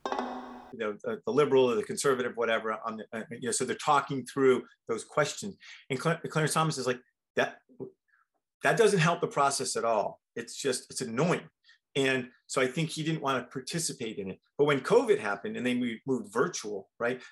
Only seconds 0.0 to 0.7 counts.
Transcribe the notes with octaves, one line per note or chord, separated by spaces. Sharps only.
C5
C#4
B3